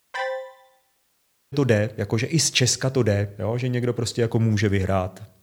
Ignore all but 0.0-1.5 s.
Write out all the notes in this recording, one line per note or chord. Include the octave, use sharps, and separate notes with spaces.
C5 G5 B5 A6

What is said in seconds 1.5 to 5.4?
to jde, jakože i z Česka to jde, jo? že někdo prostě jako může vyhrát